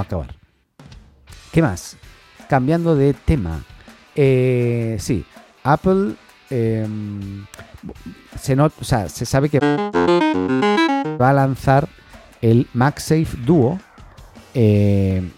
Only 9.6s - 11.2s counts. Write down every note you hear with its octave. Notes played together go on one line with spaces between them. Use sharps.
D3
G#3
F2
F3
D#4
F#2
C3
G#3
E4
C#4
D#3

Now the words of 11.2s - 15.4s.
va a lanzar el MagSafe Duo, eh,